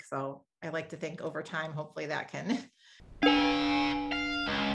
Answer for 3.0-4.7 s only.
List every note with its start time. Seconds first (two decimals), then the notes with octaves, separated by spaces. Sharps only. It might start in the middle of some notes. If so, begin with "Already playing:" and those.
3.23 D4 B4 F5 G#5
4.12 F5
4.46 C#2